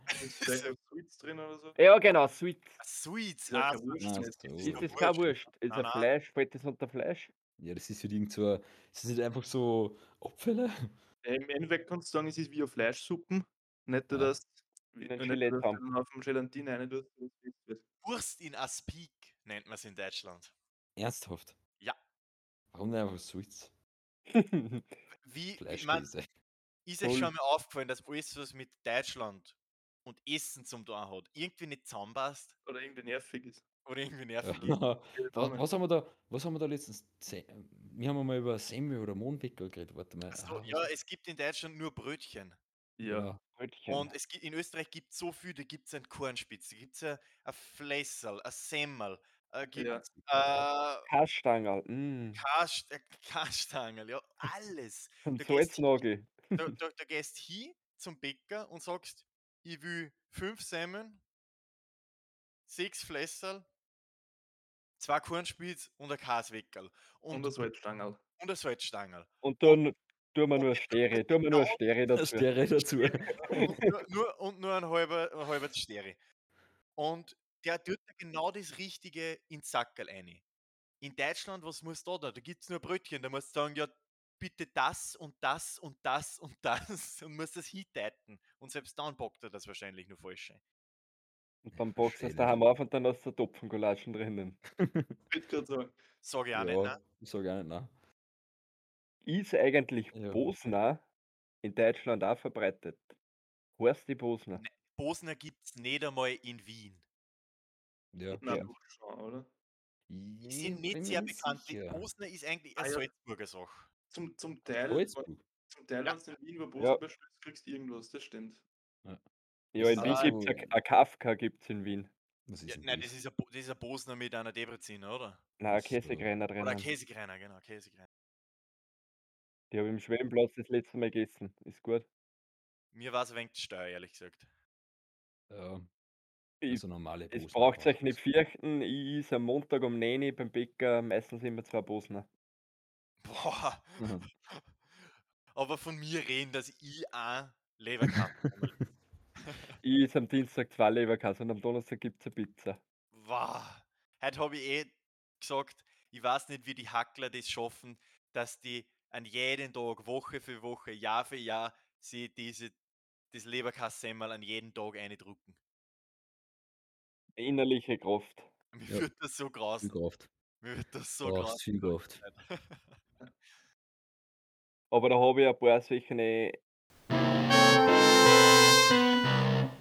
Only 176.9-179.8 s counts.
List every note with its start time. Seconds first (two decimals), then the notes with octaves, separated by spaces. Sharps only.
177.10 D#2 C3 A#3 C4 E4
177.50 C4 A4 A#4 C#5 G5
177.89 D#4 F4 B4 C5
178.26 B2 B4
178.91 B3 B4
179.24 C2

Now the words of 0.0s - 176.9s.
Ist vielleicht noch Sweets drin oder so? Ja, genau, Sweet. Sweets, Ist ja ah, keine Wurst, Ah, das ist ist so. Ist keine das keine Wurst. Ist Nein, ein nein. Fleisch? Fällt das unter Fleisch? Ja, das ist halt irgend so das sind einfach so Apfel. Ja, Im Endeffekt kannst du sagen, es ist wie eine Fleischsuppen. Nicht, Ja. dass nicht, dran. du dann auf dem Gelatine rein tust. Wurst in Aspik nennt man es in Deutschland. Ernsthaft? Ja. Warum nicht einfach Sweets? Wie, ich mein, Fleischkäse. ist euch Voll. schon mal aufgefallen, dass alles, was mit Deutschland und Essen zum tun hat, irgendwie nicht zusammenpasst Oder irgendwie nervig ist. oder irgendwie nervig ist? was, haben wir da, was haben wir da letztens? Wir haben mal über Semmel oder Mohnpickel geredet. Warte mal. Also, Ah, ja, es gibt in Deutschland nur Brötchen. Ja. Brötchen. Und es gibt, in Österreich gibt es so viel, da gibt es ein Kornspitz, da gibt es ein, ein Flässerl, ein Semmel, äh, gibt Ja. äh, Kastangerl. Mm. Kast, äh, Kastangel, ja, alles. Ein Du gehst, Salznagel. da, da, da gehst hin zum Bäcker und sagst, ich will fünf Semmeln, sechs Flässerl, zwei Kornspitz und ein Kasweckerl Und und, das Salzstangerl. und ein Salzstangerl. Und dann tun wir nur Und Stere. Tun wir nur Stere dazu. wäre dazu. und nur, nur, und nur ein halber, ein halber Steri. Und der tut genau das Richtige ins Sackerl rein. In Deutschland, was muss da da? Da gibt es nur Brötchen. Da musst du sagen, ja, bitte das und das und das und das und musst das hindeuten. Und selbst dann bockt er das wahrscheinlich nur falsch. ein. Und dann boxst du es daheim auf und dann hast du Topfengulatschen drinnen. Ich würde gerade sagen. Sag ich auch nicht, ja, ne? ich sage auch nicht, nein. Ist eigentlich Ja. Bosner in Deutschland auch verbreitet? Heißt die Bosner? Ne, Bosner gibt es nicht einmal in Wien. Ja. Ja. doch schon, oder? Die sind Ich nicht sehr bekannt. Die. Bosner ist eigentlich Ah, eine ja. Salzburger Sache. Zum, zum Teil, Salzburg. zum Teil Ja. wenn du in Wien wo Ja. Bosnien bestellst, kriegst du irgendwas, das stimmt. Ja, Das in ist Wien Ah, gibt es so- ein Kafka gibt's in Wien. Das ist Ja, ein nein, das ist ein, das ist ein Bosner mit einer Debreziner, oder? Nein, so. Käsegräner Oder ein drinnen. Käsegreiner, genau, Käsegreiner. Die habe ich im Schwellenplatz das letzte Mal gegessen. Ist gut. Mir war es ein wenig zu steuer, ehrlich gesagt. Ja, Ich, also normale es Bosner braucht euch nicht fürchten. Ich is am Montag um 9 Uhr beim Bäcker meistens immer zwei Bosner. Boah. Mhm. Aber von mir reden, dass ich auch Leberkasten Ich is am Dienstag zwei Leberkäse und am Donnerstag gibt es eine Pizza. Wow. Heute habe ich eh gesagt, ich weiß nicht, wie die Hackler das schaffen, dass die an jeden Tag, Woche für Woche, Jahr für Jahr, sie diese, das Leberkassemmel an jeden Tag eindrucken. Innerliche Kraft. Mir Ja. wird das so Viel grausam. Kraft. Mir wird das so grausam. viel Kraft. Aber da habe ich ein paar solche